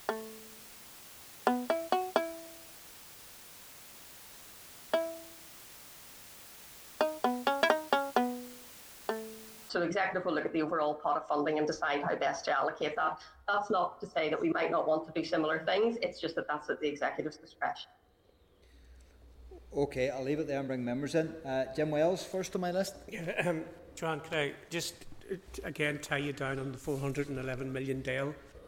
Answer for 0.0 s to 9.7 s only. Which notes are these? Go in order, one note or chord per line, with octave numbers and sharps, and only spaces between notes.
A3
B3
E4
F#4
E4
E4
D#4
B3
C#4
E4
D#4
C#4
B3
A3